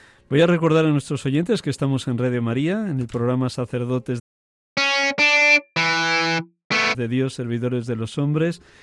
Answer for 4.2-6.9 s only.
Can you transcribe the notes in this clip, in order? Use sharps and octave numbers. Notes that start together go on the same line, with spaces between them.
C#4
D4
E3
A3 B3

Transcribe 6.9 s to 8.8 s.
de Dios, Servidores de los Hombres,